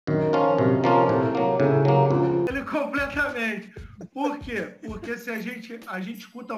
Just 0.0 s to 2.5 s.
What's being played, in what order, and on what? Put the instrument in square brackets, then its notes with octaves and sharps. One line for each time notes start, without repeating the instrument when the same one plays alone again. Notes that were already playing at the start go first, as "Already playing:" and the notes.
[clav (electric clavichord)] F#2 [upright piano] D#3
[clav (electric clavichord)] F3 A#3 C#4 F4
[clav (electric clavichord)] F#2 [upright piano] C3
[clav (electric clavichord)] F3 A#3 C#4 F4
[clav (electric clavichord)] A2 [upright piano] C3
[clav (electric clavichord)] F#3 A#3
[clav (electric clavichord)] A2 [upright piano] C#3
[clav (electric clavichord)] F#3 A#3
[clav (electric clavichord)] C#2 [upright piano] F3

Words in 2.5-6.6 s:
ele completamente. Por quê? Porque se a gente, a gente escuta